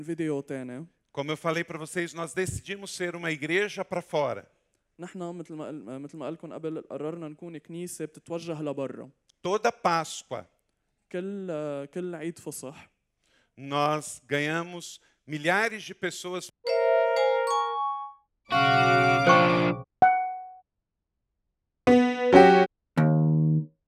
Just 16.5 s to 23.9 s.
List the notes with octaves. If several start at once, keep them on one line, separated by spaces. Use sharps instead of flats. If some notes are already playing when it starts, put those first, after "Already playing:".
A#4 C5 C#5 E5
C5 G#5 A#5
G#5 C#6
B1 C#3 F#4 F5 D6
F3 D4 C5 G5 C#6
F#5
B3
F#3 C#4 F#4 G4
D#2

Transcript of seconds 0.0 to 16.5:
فيديو تاني Como eu falei para vocês, nós decidimos ser uma igreja para fora. نحن مثل ما قل- آه، مثل ما قلكم قبل قررنا نكون كنيسة بتتوجه لبرا Toda Páscoa, كل آه، كل عيد فصح nós ganhamos milhares de pessoas